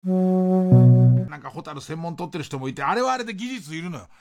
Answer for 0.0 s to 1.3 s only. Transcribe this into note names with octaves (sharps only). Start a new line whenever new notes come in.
F#3
B2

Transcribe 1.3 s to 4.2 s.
なんか、ホタル専門撮ってる人もいて、あれはあれで技術いるのよ。